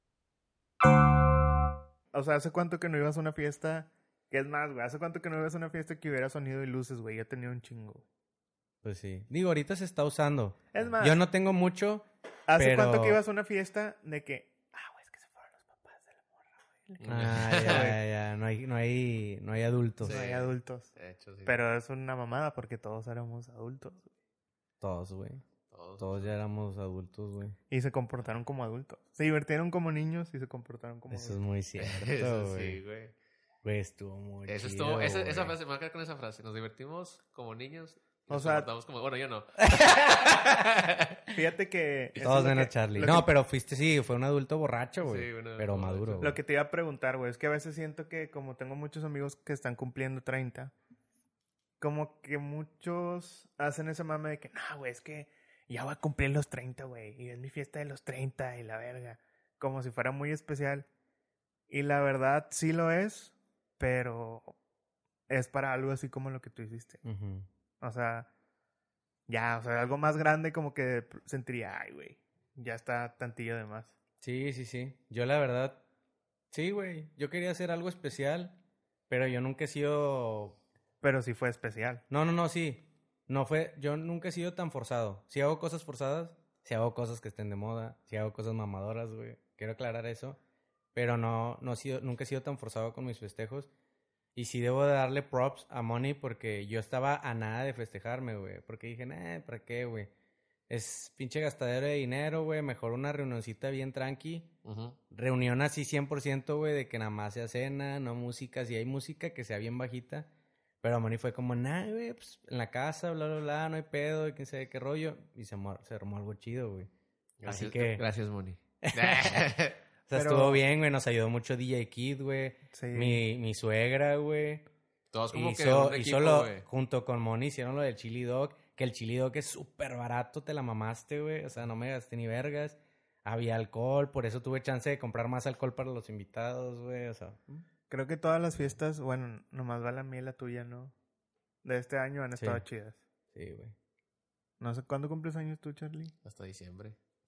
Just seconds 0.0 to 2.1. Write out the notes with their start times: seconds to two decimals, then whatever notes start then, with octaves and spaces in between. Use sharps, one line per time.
0.80 D2 C5 F#5 C6 D6 E6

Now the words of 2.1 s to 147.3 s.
O sea, ¿hace cuánto que no ibas a una fiesta? ¿Qué es más, güey? ¿Hace cuánto que no ibas a una fiesta que hubiera sonido y luces, güey? Yo tenía un chingo. Pues sí. Digo, ahorita se está usando. Es más, Yo no tengo mucho. ¿hace pero- cuánto que ibas a una fiesta de que... Ah, güey, es que se fueron los papás de la morra, güey. Ah, ya, ya, ya. No hay, no hay, no hay adultos. Sí. No hay adultos. De hecho, sí. Pero es una mamada porque todos éramos adultos. güey. Todos, güey. Todos. Todos ya éramos adultos, güey. Y se comportaron como adultos. Se divirtieron como niños y se comportaron como Eso es adultos. muy cierto, Eso güey. sí, güey. Güey, estuvo muy Eso chido, estuvo, esa, esa frase, me voy a quedar con esa frase. Nos divertimos como niños. O nos sea- como. Bueno, yo no. Fíjate que... Todos menos que- Charlie. No, que- pero fuiste, sí, fue un adulto borracho, güey. Sí, adulto pero maduro. Lo que te iba a preguntar, güey, es que a veces siento que como tengo muchos amigos que están cumpliendo 30, como que muchos hacen ese mame de que, no, güey, es que ya voy a cumplir los 30, güey, y es mi fiesta de los 30 y la verga, como si fuera muy especial. Y la verdad sí lo es, pero es para algo así como lo que tú hiciste. O sea, ya, o sea, algo más grande como que sentiría, ay, güey, ya está tantillo de más. Sí, sí, sí. Yo la verdad, sí, güey. Yo quería hacer algo especial, pero yo nunca he sido... Pero sí fue especial. No, no, no, sí. No fue, yo nunca he sido tan forzado. Si hago cosas forzadas, si hago cosas que estén de moda, si hago cosas mamadoras, güey. Quiero aclarar eso. Pero no, no he sido, nunca he sido tan forzado con mis festejos. Y sí debo de darle props a Money porque yo estaba a nada de festejarme, güey. Porque dije, nah, ¿para qué, güey? Es pinche gastadero de dinero, güey. Mejor una reunioncita bien tranqui. Reunión así 100%, güey, de que nada más sea cena, no música. Si hay música, que sea bien bajita. Pero Money fue como, nah, güey, pues en la casa, bla, bla, bla, no hay pedo, y quién sabe qué rollo. Y se, se armó algo chido, güey. Así que, Gracias, Moni. sea, Pero- estuvo bien, güey. Nos ayudó mucho DJ Kid, güey. Sí. Mi, mi suegra, güey. Todos como que Hizo, un hizo equipo, lo, güey. junto con Moni, hicieron lo del chili dog. Que el chili dog es súper barato, te la mamaste, güey. O sea, no me gasté ni vergas. Había alcohol, por eso tuve chance de comprar más alcohol para los invitados, güey. O sea, Creo que todas las fiestas, bueno, nomás va la mía y la tuya, ¿no? De este año han Sí. estado chidas. sí, güey. No sé, ¿cuándo cumples años tú, Charlie? Hasta diciembre.